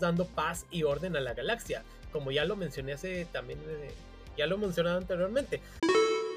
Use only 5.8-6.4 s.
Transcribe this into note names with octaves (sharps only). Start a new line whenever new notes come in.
E4
F#4
A4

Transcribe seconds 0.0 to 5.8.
dando paz y orden a la galaxia. Como ya lo mencioné hace también, eh, ya lo mencionado anteriormente,